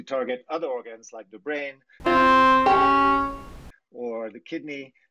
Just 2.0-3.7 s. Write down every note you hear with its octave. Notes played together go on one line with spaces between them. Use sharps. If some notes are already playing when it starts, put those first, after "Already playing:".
C4 F4
C#4 G4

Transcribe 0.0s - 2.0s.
target other organs like the brain